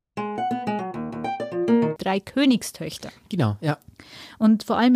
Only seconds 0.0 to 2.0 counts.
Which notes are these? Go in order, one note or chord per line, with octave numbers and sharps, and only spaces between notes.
G#3
F#5
B3
G#3
F#3
D#2
D#2
G5
D5
F3
A#3
D#3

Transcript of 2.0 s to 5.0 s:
drei Königstöchter. Genau, ja. Und vor allem